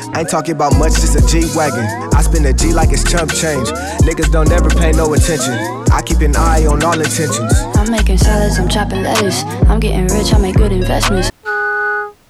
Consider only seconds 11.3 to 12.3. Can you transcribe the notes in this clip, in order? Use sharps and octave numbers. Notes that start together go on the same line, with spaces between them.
G#4 F#6